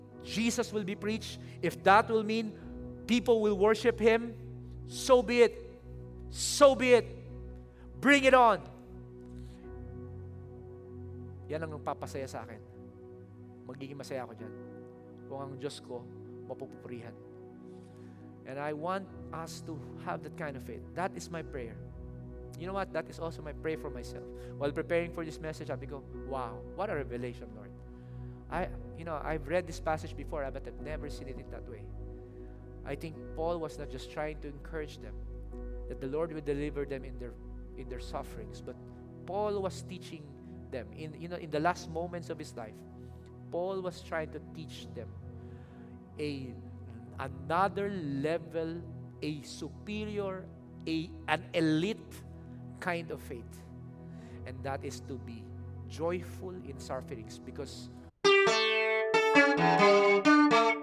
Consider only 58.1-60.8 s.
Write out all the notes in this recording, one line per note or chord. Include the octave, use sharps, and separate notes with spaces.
G4
A3
A4
C#4
E2
G3
D4
A3